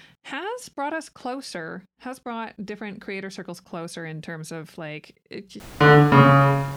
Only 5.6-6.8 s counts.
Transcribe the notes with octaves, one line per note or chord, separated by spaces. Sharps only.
D3
C#3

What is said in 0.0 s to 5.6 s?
has brought us closer, has brought different creator circles closer in terms of like